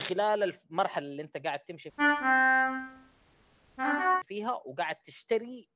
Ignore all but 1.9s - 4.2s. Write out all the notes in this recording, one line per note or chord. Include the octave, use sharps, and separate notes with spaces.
D4
C4
C4
D4
F#4